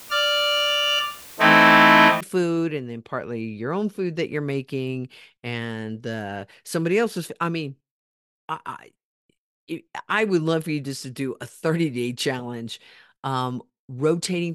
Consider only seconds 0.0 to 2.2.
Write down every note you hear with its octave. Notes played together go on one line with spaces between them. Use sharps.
D5 F6
E3 A3 C4 D#4 E4